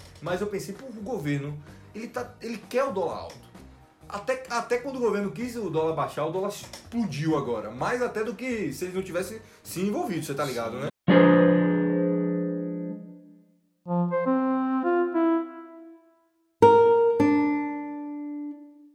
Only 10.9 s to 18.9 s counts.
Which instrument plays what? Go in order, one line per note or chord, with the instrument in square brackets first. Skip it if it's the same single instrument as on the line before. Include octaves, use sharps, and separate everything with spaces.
[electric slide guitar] F3 G#3 D4 G#4 B4 C5
[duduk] F3
C5
C4
F4
E4
[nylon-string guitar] A#4
D4